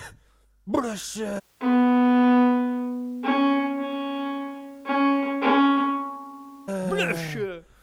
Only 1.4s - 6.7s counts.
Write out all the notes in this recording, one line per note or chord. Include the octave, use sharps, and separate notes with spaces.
B3
C#4
C#4
C#4
C#4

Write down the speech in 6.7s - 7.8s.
Blush!